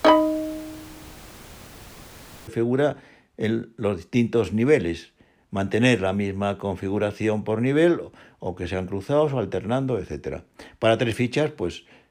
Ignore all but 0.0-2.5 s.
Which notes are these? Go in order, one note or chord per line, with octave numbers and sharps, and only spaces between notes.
D#4 D#5 B5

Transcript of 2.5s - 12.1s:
figura en los distintos niveles. Mantener la misma configuración por nivel o que sean cruzados o alternando, etc. Para tres fichas, pues